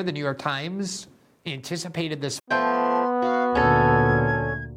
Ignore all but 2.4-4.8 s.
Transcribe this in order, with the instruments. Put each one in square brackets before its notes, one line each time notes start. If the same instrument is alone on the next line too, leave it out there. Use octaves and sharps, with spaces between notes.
[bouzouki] F3 A3 G5 [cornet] B3 [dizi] C6
[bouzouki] F#4 [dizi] F5
[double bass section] D2 A#2 [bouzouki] C#4 A4 [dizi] G#6